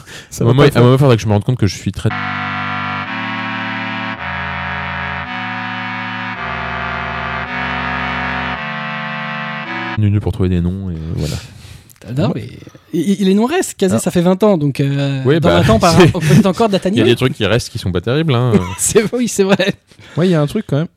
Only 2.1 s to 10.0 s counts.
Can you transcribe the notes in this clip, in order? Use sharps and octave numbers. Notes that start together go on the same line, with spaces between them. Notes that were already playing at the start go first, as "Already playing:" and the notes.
Already playing: G2 D3 G3 B3
A2 F#3 A3 C4
E2 C#3 F#3
A2 F#3 B3
D2 C3 F3 A#3
D2 C#3 F#3 B3
D3 F3 A3
A#2 F#3 B3 E4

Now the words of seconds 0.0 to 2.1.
Ça à un moment, il faudra que je me rende compte que je suis très